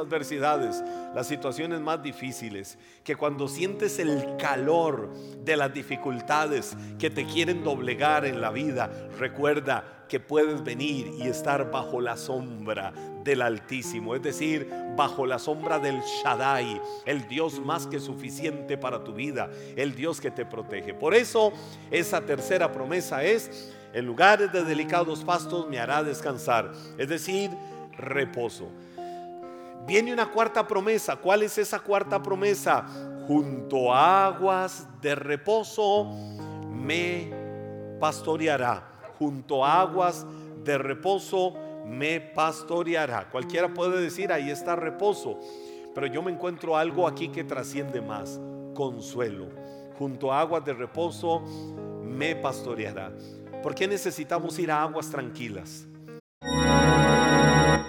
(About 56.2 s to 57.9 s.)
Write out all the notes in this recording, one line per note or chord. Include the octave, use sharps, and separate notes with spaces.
D2 D#3 B3 C#4 B4 A#6